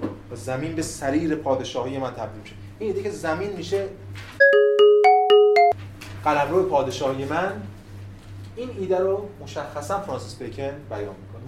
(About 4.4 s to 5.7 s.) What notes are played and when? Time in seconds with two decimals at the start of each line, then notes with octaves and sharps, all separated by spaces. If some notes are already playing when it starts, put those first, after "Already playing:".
Already playing: C#5 G#6
4.53 G#4
4.79 G#4
5.04 F#5
5.30 G#4
5.56 F5